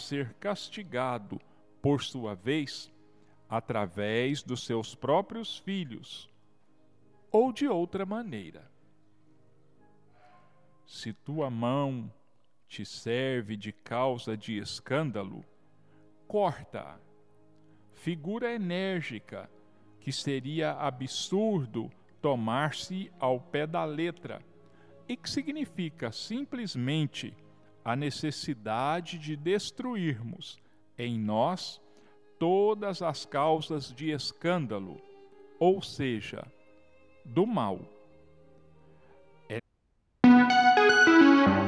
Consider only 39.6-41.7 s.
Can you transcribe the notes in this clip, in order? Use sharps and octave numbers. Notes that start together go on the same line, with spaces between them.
B3
F#5
G#4
F#6
E4
C#4
G2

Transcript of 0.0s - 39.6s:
ser castigado, por sua vez, através dos seus próprios filhos ou de outra maneira. Se tua mão te serve de causa de escândalo, corta. Figura enérgica que seria absurdo tomar-se ao pé da letra e que significa simplesmente a necessidade de destruirmos em nós todas as causas de escândalo, ou seja, do mal. É